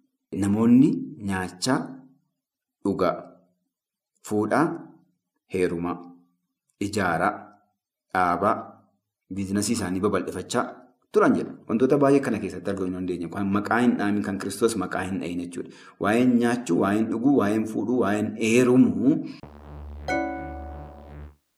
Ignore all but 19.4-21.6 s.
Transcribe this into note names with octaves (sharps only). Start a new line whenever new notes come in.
D2
C#4 E4 D5 F#5 F#6 C#7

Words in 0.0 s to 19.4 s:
namoonni nyaachaa, dhugaa, fuudhaa, heerumaa, ijaaraa, dhaabaa, biizinasii isaanii babal'ifachaa turan jedha. Wantoota baay'ee kana keessatti arguu hin dandeenye. Maqaa hin dhaamin kan Kiristoos maqaa hin dhahin jechuudha. Waa'een nyaachuu, waa'een dhuguu, waa'een fuudhuu, waa'een heerumuu